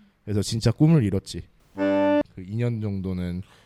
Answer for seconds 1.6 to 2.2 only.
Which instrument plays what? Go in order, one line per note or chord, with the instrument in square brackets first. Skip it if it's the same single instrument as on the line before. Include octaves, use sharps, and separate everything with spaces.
[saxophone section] G2 D4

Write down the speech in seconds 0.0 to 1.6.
그래서 진짜 꿈을 이뤘지.